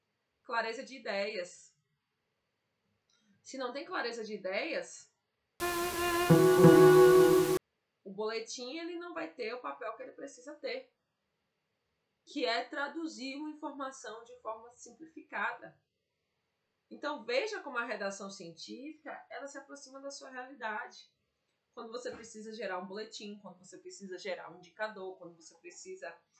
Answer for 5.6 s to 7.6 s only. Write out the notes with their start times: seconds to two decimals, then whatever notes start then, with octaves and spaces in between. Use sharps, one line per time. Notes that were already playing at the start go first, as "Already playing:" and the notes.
Already playing: F4
5.95 F4
6.29 E3 F#4
6.57 F3
6.64 E3
6.73 D#3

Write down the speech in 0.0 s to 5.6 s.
Clareza de ideias. Se não tem clareza de ideias,